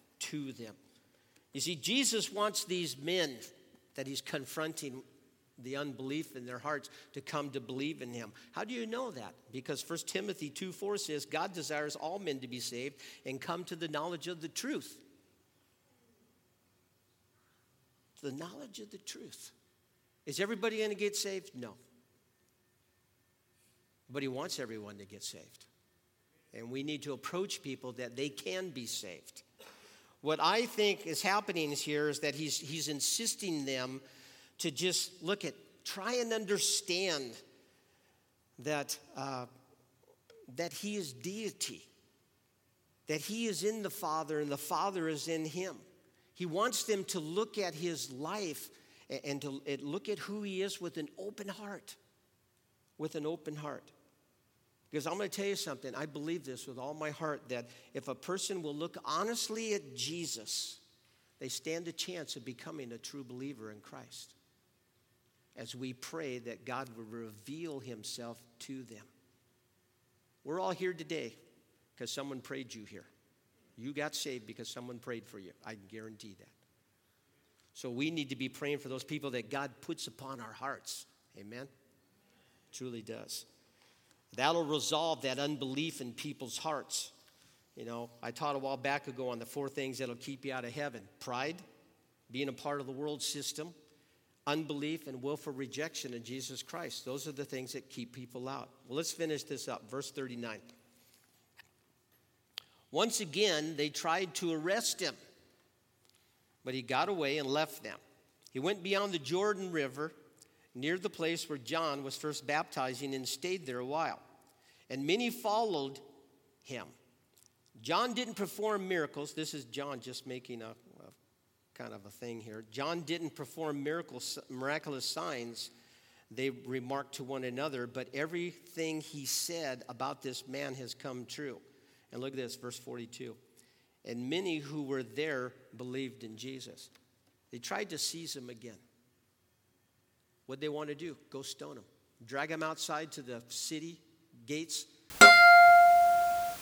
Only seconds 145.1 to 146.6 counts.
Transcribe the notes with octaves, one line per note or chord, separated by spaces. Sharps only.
F5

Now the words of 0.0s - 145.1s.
to them. You see, Jesus wants these men that he's confronting the unbelief in their hearts to come to believe in him. How do you know that? Because 1 Timothy 2 4 says, God desires all men to be saved and come to the knowledge of the truth. The knowledge of the truth. Is everybody going to get saved? No. But he wants everyone to get saved. And we need to approach people that they can be saved. What I think is happening here is that he's, he's insisting them to just look at, try and understand that, uh, that he is deity, that he is in the Father and the Father is in him. He wants them to look at his life and to look at who he is with an open heart. With an open heart. Because I'm going to tell you something, I believe this with all my heart that if a person will look honestly at Jesus, they stand a chance of becoming a true believer in Christ. As we pray that God will reveal himself to them. We're all here today because someone prayed you here. You got saved because someone prayed for you. I guarantee that. So we need to be praying for those people that God puts upon our hearts. Amen? It Truly does. That'll resolve that unbelief in people's hearts. You know, I taught a while back ago on the four things that'll keep you out of heaven pride, being a part of the world system, unbelief, and willful rejection of Jesus Christ. Those are the things that keep people out. Well, let's finish this up. Verse 39. Once again, they tried to arrest him, but he got away and left them. He went beyond the Jordan River near the place where John was first baptizing and stayed there a while. And many followed him. John didn't perform miracles. This is John just making a, a kind of a thing here. John didn't perform miracles, miraculous signs, they remarked to one another, but everything he said about this man has come true. And look at this, verse 42. And many who were there believed in Jesus. They tried to seize him again. What they want to do? Go stone him. Drag him outside to the city gates